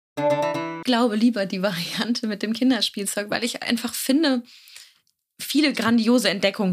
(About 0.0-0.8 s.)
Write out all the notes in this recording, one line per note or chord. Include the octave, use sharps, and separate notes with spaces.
D3 D4
D3 D4
E3 E4
E3 E4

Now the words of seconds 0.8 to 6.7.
glaube lieber die Variante mit dem Kinderspielzeug, weil ich einfach finde, viele grandiose Entdeckungen